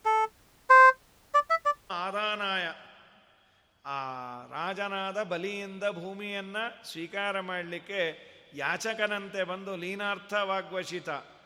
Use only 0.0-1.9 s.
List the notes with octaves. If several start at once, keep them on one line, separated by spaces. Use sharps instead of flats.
A4
C5
D5
E5
D5